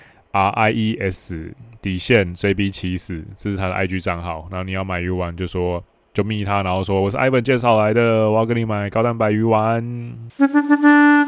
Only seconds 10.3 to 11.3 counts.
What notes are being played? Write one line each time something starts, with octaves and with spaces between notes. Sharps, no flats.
C#4
D4
D4
D4